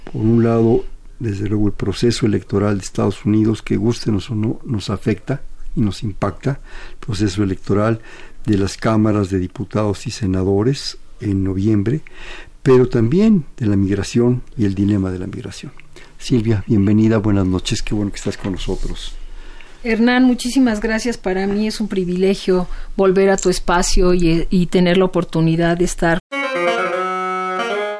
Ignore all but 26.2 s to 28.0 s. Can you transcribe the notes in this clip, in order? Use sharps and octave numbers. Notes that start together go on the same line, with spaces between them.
C#4
C4
F3
A#3
F#3
F3
F#3
A#3
G#3